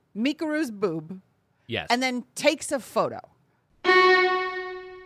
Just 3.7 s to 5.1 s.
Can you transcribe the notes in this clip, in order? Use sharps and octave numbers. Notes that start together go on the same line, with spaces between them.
F#4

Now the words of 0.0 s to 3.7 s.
Mikuru's boob yes and then takes a photo